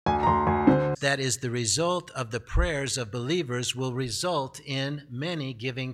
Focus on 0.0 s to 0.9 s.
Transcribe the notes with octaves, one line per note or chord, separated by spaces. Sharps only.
D2 G#5
A#5
D2 C6
D2 G#5
D3 C5